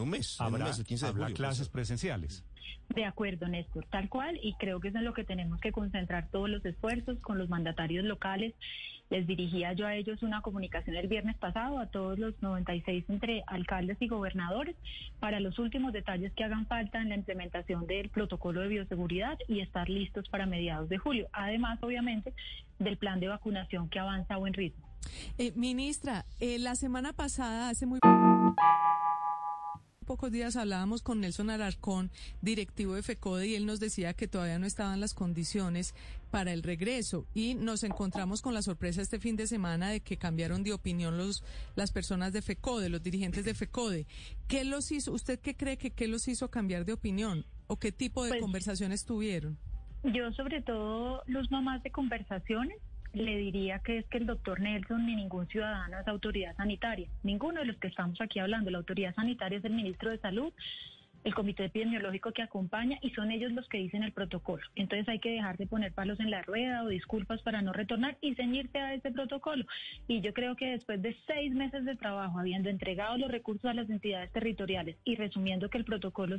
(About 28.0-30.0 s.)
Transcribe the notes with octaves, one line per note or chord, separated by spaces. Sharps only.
F#3 A#3 E4 A5 D#6
G#5 B5 D6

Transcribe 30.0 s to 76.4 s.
pocos días, hablábamos con Nelson Alarcón, directivo de FECODE, y él nos decía que todavía no estaban las condiciones para el regreso. Y nos encontramos con la sorpresa este fin de semana de que cambiaron de opinión los, las personas de FECODE, los dirigentes de FECODE. ¿Qué los hizo, usted qué cree que qué los hizo cambiar de opinión? ¿O qué tipo de pues, conversaciones tuvieron? Yo, sobre todo, los mamás de conversaciones le diría que es que el doctor Nelson ni ningún ciudadano es autoridad sanitaria. Ninguno de los que estamos aquí hablando. La autoridad sanitaria es el ministro de Salud el comité epidemiológico que acompaña y son ellos los que dicen el protocolo. Entonces hay que dejar de poner palos en la rueda o disculpas para no retornar y ceñirse a ese protocolo. Y yo creo que después de seis meses de trabajo, habiendo entregado los recursos a las entidades territoriales y resumiendo que el protocolo